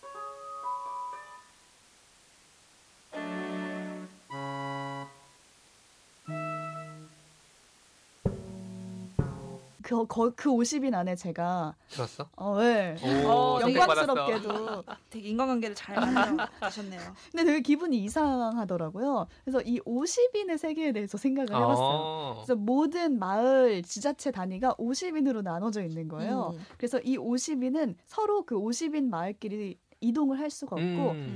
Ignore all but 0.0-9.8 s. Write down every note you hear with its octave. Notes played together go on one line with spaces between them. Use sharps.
C#5
G#4
B5
D6
D5
F#3 A3 D4 D#5
C#3 B5
D#3 E5 E6
A2 F#3 A3 A#3
C3 F3 G#3 A3